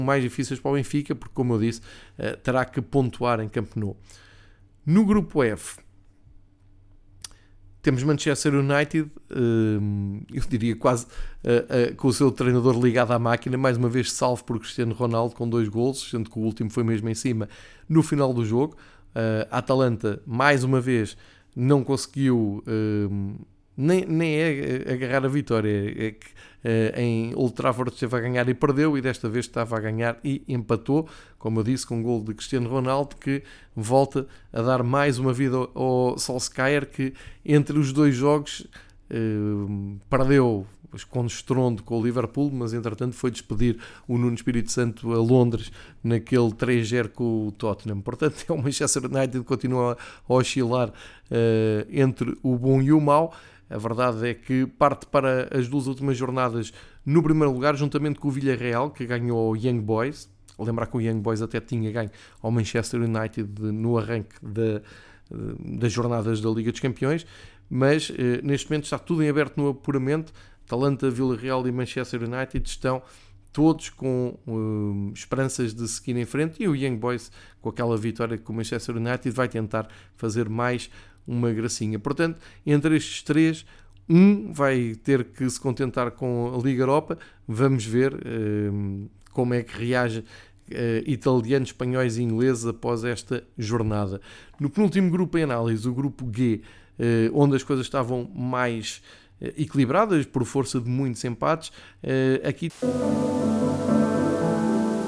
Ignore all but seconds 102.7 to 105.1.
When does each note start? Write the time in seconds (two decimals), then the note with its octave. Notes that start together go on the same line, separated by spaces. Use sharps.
102.82 G1 B3
103.02 A3 D4
103.08 G1
103.22 B3
103.35 G1
103.42 A3
103.61 G1 B3
103.88 G1 A3 D4
104.14 G1 B3 E4
104.41 E3
104.68 G3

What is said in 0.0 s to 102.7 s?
mais difíceis para o Benfica, porque, como eu disse, eh, terá que pontuar em Camp Nou. No grupo F, temos Manchester United, hum, eu diria quase uh, uh, com o seu treinador ligado à máquina, mais uma vez salvo por Cristiano Ronaldo com dois golos, sendo que o último foi mesmo em cima no final do jogo. Uh, a Atalanta, mais uma vez, não conseguiu hum, nem, nem é agarrar a vitória, é que uh, em Old Trafford esteve a ganhar e perdeu, e desta vez estava a ganhar e empatou, como eu disse, com um gol de Cristiano Ronaldo, que volta a dar mais uma vida ao Solskjaer, que entre os dois jogos uh, perdeu com estrondo com o Liverpool, mas entretanto foi despedir o Nuno Espírito Santo a Londres naquele 3-0 com o Tottenham. Portanto, é o Manchester United que continua a oscilar uh, entre o bom e o mau. A verdade é que parte para as duas últimas jornadas no primeiro lugar, juntamente com o Villarreal, que ganhou o Young Boys. Lembrar que o Young Boys até tinha ganho ao Manchester United no arranque das jornadas da Liga dos Campeões, mas eh, neste momento está tudo em aberto no apuramento. Talanta, Villarreal e Manchester United estão todos com uh, esperanças de seguir em frente e o Young Boys, com aquela vitória com o Manchester United, vai tentar fazer mais uma gracinha. Portanto, entre estes três, um vai ter que se contentar com a Liga Europa. Vamos ver uh, como é que reage uh, italianos, espanhóis e ingleses após esta jornada. No penúltimo grupo em análise, o grupo G, uh, onde as coisas estavam mais equilibradas por força de muitos empates, aqui